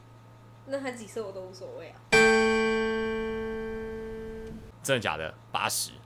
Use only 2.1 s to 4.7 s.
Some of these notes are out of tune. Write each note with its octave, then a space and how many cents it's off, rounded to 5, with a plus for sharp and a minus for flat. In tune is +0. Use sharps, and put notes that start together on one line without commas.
A3 +15 G5 +0